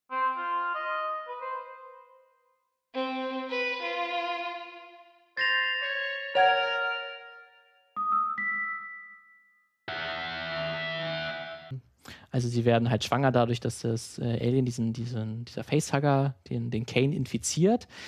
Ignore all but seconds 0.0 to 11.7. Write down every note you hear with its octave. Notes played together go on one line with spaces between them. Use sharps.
C4
F4
D#5
B4
C5
C4
B4
F4
C5 A6 A#6 F7
C#5
A#4 C#5 F#5 G#6 F7
D#6
E6
B6
E5 F#5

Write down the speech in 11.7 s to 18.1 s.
Also sie werden halt schwanger dadurch, dass das äh, Alien diesen, diesen, dieser Facehugger, den, den Kane infiziert.